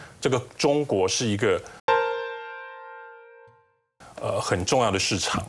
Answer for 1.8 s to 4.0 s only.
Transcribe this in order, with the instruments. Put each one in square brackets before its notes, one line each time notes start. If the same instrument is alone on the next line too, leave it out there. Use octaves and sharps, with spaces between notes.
[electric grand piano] A#4 C5 A5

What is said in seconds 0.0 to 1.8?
这个中国是一个